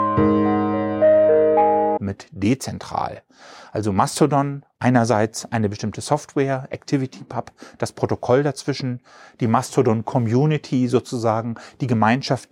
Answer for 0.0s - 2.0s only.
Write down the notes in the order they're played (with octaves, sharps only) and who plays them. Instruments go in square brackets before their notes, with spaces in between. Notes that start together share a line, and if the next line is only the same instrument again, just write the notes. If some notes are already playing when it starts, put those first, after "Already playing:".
Already playing: [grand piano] G#2 [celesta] C#5 C6
[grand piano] G#2 [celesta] A#4
[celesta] F#5
C#5
D#5
A#4
G#5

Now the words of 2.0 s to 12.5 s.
mit dezentral. Also Mastodon einerseits eine bestimmte Software, ActivityPub, das Protokoll dazwischen, die Mastodon Community sozusagen, die Gemeinschaft